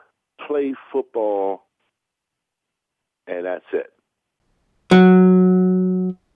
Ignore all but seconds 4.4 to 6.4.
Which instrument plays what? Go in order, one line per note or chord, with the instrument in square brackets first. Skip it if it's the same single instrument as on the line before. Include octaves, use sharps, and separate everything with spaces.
[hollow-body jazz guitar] F#3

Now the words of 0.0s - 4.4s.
play football, and that's it.